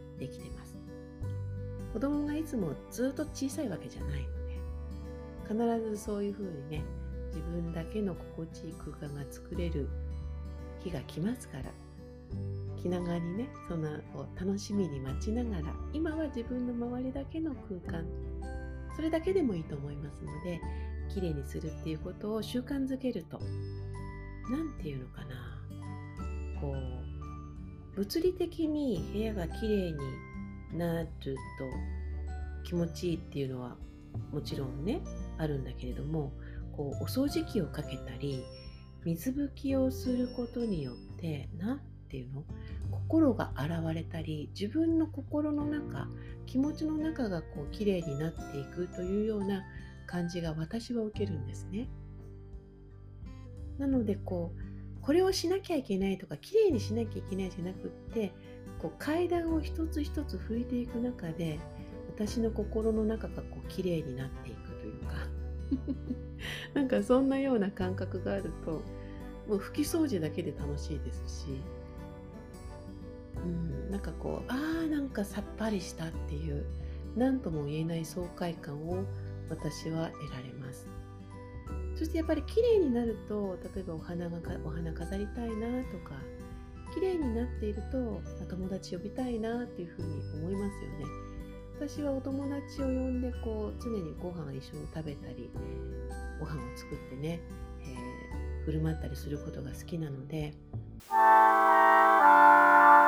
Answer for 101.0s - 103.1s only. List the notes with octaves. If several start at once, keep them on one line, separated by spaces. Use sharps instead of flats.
A3 E4 G4 A5
A#5
G3 D4 F4 A5
A5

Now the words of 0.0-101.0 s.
できてます。子供がいつもずっと小さいわけじゃないので必ずそういうふうにね自分だけの心地いい空間が作れる日が来ますから。気長にねそんなを楽しみに待ちながら今は自分の周りだけの空間。それだけでもいいと思いますのできれいにするっていうことを習慣づけると何て言うのかな。こう物理的に部屋がきれいになると気持ちいいっていうのはもちろんねあるんだけれどもこうお掃除機をかけたり水拭きをすることによって何ていうの？心が洗われたり自分の心の中気持ちの中がこう綺麗になっていくというような感じが私は受けるんですね。なのでこうこれをしなきゃいけないとか綺麗にしなきゃいけないじゃなくってこう階段を一つ一つ拭いていく中で私の心の中がこう綺麗になっていくというかなんかそんなような感覚があるともう拭き掃除だけで楽しいですし。うん、なんかこうあーなんかさっぱりしたっていう何とも言えない爽快感を私は得られます。そしてやっぱり綺麗になると例えばお花がお花飾りたいなとか綺麗になっていると友達呼びたいなっていうふうに思いますよね。私はお友達を呼んでこう常にご飯一緒に食べたりご飯を作ってね、えー、振る舞ったりすることが好きなので